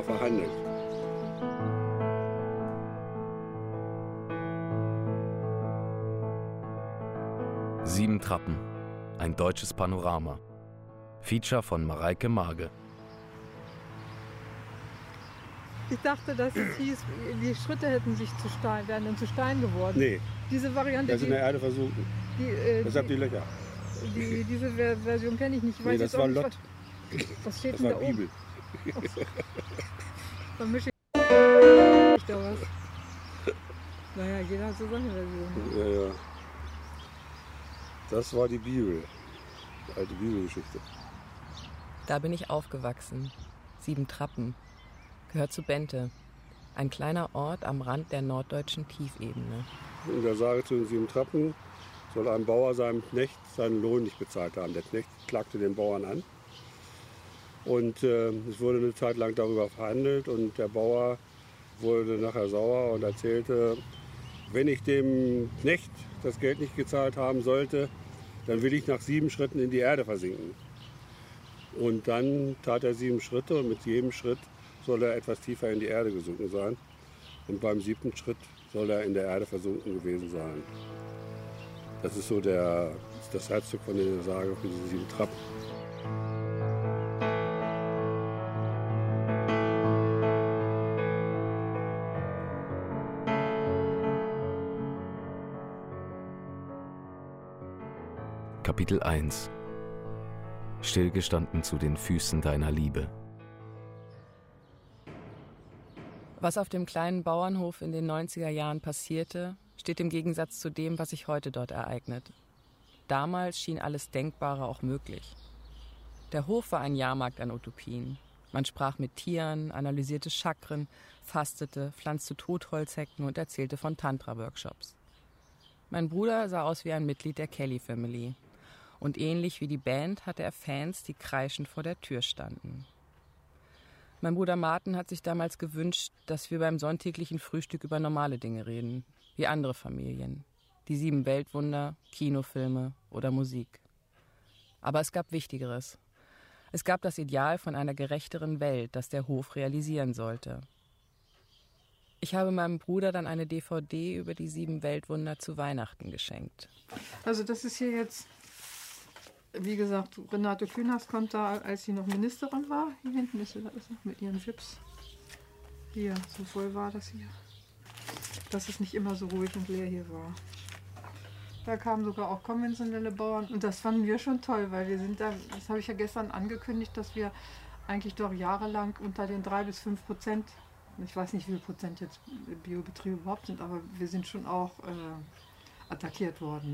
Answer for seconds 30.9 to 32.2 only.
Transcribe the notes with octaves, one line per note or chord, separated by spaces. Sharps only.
D4 D5
B3
D5
B4
D#4
F4 D5
D#4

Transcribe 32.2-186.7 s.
ich da was? Naja, jeder hat so seine Version. ne? Ja, ja. Das war die Bibel. Die alte Bibelgeschichte. Da bin ich aufgewachsen. Sieben Trappen. Gehört zu Bente. Ein kleiner Ort am Rand der norddeutschen Tiefebene. In der Sage zu den sieben Trappen soll ein Bauer seinem Knecht seinen Lohn nicht bezahlt haben. Der Knecht klagte den Bauern an. Und äh, es wurde eine Zeit lang darüber verhandelt und der Bauer wurde nachher sauer und erzählte, wenn ich dem Knecht das Geld nicht gezahlt haben sollte, dann will ich nach sieben Schritten in die Erde versinken. Und dann tat er sieben Schritte und mit jedem Schritt soll er etwas tiefer in die Erde gesunken sein. Und beim siebten Schritt soll er in der Erde versunken gewesen sein. Das ist so der, das Herzstück von der Sage von diesen sieben Trappen. Kapitel 1 Stillgestanden zu den Füßen deiner Liebe. Was auf dem kleinen Bauernhof in den 90er Jahren passierte, steht im Gegensatz zu dem, was sich heute dort ereignet. Damals schien alles Denkbare auch möglich. Der Hof war ein Jahrmarkt an Utopien. Man sprach mit Tieren, analysierte Chakren, fastete, pflanzte Totholzhecken und erzählte von Tantra-Workshops. Mein Bruder sah aus wie ein Mitglied der Kelly Family. Und ähnlich wie die Band hatte er Fans, die kreischend vor der Tür standen. Mein Bruder Martin hat sich damals gewünscht, dass wir beim sonntäglichen Frühstück über normale Dinge reden, wie andere Familien. Die sieben Weltwunder, Kinofilme oder Musik. Aber es gab Wichtigeres. Es gab das Ideal von einer gerechteren Welt, das der Hof realisieren sollte. Ich habe meinem Bruder dann eine DVD über die sieben Weltwunder zu Weihnachten geschenkt. Also das ist hier jetzt, wie gesagt, Renate Künast kommt da, als sie noch Ministerin war. Hier hinten ist sie, da ist sie mit ihren Chips. Hier, so voll war das hier. Dass es nicht immer so ruhig und leer hier war. Da kamen sogar auch konventionelle Bauern und das fanden wir schon toll, weil wir sind da, das habe ich ja gestern angekündigt, dass wir eigentlich doch jahrelang unter den drei bis fünf Prozent, ich weiß nicht, wie viel Prozent jetzt Biobetriebe überhaupt sind, aber wir sind schon auch äh, attackiert worden.